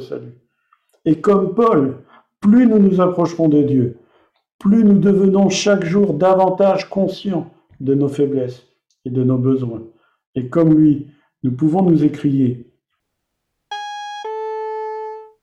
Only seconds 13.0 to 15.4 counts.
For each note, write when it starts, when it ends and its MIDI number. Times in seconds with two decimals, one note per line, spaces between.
13.72 14.23 80
14.24 15.30 69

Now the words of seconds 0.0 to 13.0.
salut. Et comme Paul, plus nous nous approcherons de Dieu, plus nous devenons chaque jour davantage conscients de nos faiblesses et de nos besoins. Et comme lui, nous pouvons nous écrier,